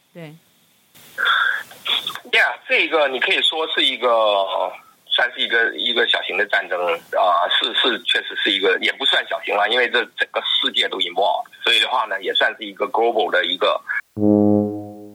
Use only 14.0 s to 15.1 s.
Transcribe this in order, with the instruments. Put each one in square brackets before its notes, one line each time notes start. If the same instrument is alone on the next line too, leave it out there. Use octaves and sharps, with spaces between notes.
[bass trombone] G#2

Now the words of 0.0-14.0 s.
对，Yeah，这个你可以说是一个 算是一个一个小型的战争啊、呃，是是确实是一个也不算小型了，因为这整个世界都 involved，所以的话呢，也算是一个 global 的一个